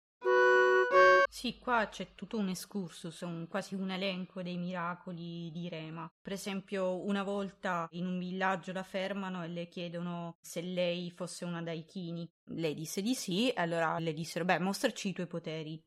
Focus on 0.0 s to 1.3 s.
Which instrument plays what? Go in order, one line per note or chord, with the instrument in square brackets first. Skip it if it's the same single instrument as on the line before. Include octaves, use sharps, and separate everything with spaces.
[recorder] F#4 [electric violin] B4 F#6
[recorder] F#4 [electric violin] C#5 G6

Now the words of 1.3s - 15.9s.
Sì, qua c'è tutto un excursus, un, quasi un elenco dei miracoli di Rema. Per esempio, una volta in un villaggio la fermano e le chiedono se lei fosse una Daikini. Lei disse di sì, allora le dissero: Beh, mostraci i tuoi poteri.